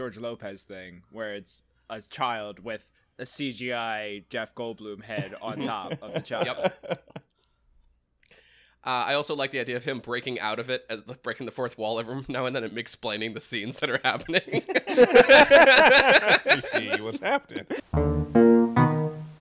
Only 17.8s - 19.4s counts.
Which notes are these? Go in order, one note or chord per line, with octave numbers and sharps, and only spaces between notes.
D#2 D3
A#2 A#3
B2 D#3 B3